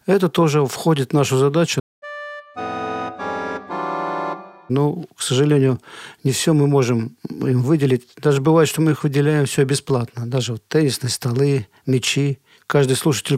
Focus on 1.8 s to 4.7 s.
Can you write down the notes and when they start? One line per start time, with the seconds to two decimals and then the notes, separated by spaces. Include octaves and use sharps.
2.03 D5
2.57 F2 A2 B3 F#5 D#6
3.19 F2 G#2 G3 C#4 C#5 D6
3.69 E3 F#3 G3 D4 F4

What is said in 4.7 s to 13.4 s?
но, к сожалению, не все мы можем им выделить. Даже бывает, что мы их выделяем все бесплатно. Даже вот теннисные столы, мячи, каждый слушатель